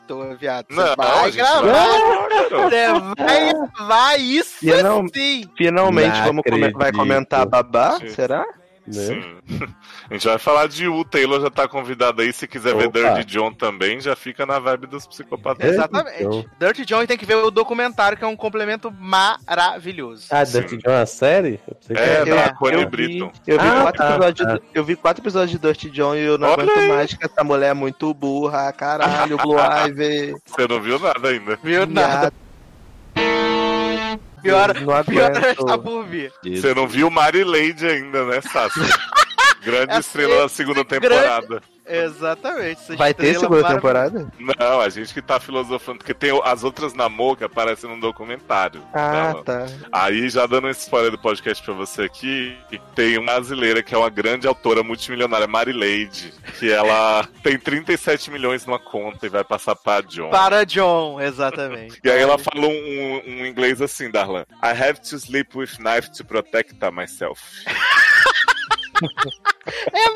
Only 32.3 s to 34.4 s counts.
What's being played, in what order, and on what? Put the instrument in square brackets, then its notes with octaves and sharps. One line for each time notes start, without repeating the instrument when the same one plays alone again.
[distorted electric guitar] A3 [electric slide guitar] E4 A#4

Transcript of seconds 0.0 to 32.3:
toa, viado. Você não, vai gravar. Você vai gravar isso. E não, Sim. Finalmente vamos come vai comentar Babá, Sim. Será? Sim. A gente vai falar de U. Taylor já tá convidado aí. Se quiser Opa. ver Dirty John também, já fica na vibe dos psicopatas. Exatamente. Então. Dirty John tem que ver o documentário, que é um complemento maravilhoso. Ah, Dirty Sim. John é a série? Eu é, é, da Connie Britton. Eu vi, ah, quatro tá, episódios, tá. eu vi quatro episódios de Dirty John e eu não Olha aguento aí. mais que essa mulher é muito burra. Caralho, Blue Ivy. Você não viu nada ainda. Viu nada.